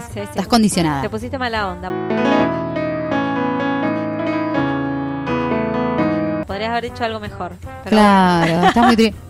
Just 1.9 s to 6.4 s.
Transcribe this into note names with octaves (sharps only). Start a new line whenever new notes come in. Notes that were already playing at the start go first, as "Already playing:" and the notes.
Already playing: A2 E3 F#4
A3
B3
C#4
D#4
E2 B2 E4
D#4
A2 E3 C#4
B3
C#4
A2 E3 D#4
E4
D#4
E4
E2 C#3 E3 C#4
E2 C#3 E3 B3
A3
B3
G#2 E3 D#4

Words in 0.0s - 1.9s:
sí, sí. Estás condicionada. Te pusiste mala onda.